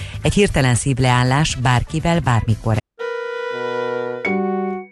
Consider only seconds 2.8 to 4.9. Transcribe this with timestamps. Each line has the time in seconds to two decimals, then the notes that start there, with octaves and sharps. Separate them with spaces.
3.00 A#4 B4
3.53 B2
4.25 G3 F#4 C#7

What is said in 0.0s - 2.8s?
Egy hirtelen szívleállás bárkivel bármikor